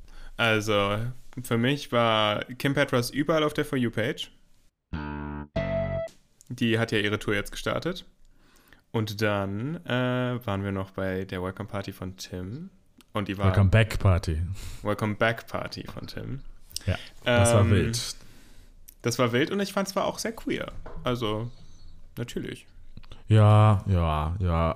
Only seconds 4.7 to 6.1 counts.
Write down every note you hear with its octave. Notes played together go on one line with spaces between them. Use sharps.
D2
F#1 C#3 E5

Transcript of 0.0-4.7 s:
Also, für mich war Kim Petras überall auf der For You-Page.